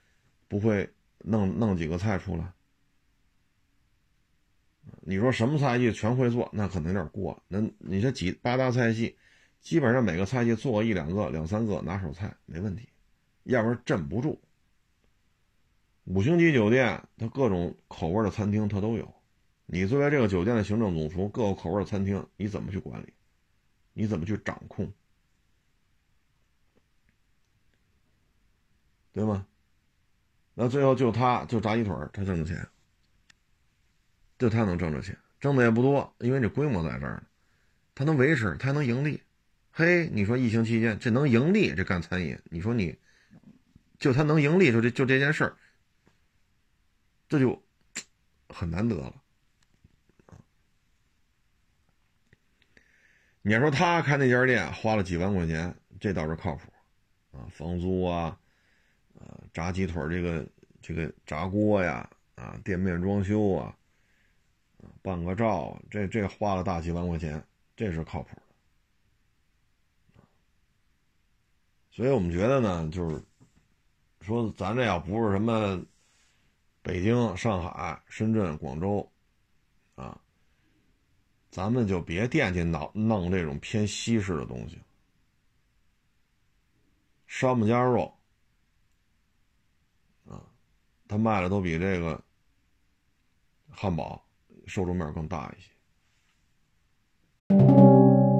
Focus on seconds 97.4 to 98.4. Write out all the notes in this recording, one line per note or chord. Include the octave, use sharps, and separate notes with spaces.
G3
C3
C#4
G3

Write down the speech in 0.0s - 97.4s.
不会弄弄几个菜出来？你说什么菜系全会做，那可能有点过。那你这几八大菜系，基本上每个菜系做一两个、两三个拿手菜没问题，要不然镇不住。五星级酒店，它各种口味的餐厅它都有。你作为这个酒店的行政总厨，各个口味的餐厅你怎么去管理？你怎么去掌控？对吗？那最后就他就炸鸡腿他挣的钱，就他能挣着钱，挣的也不多，因为这规模在这儿呢，他能维持，他还能盈利。嘿，你说疫情期间这能盈利，这干餐饮，你说你，就他能盈利，就这就这件事儿，这就很难得了你要说他开那家店花了几万块钱，这倒是靠谱啊，房租啊。呃，炸鸡腿这个这个炸锅呀，啊，店面装修啊，啊，办个照，这这花了大几万块钱，这是靠谱的。所以我们觉得呢，就是说，咱这要不是什么北京、上海、深圳、广州，啊，咱们就别惦记弄弄这种偏西式的东西，山姆家肉。啊他卖的都比这个汉堡受众面更大一些，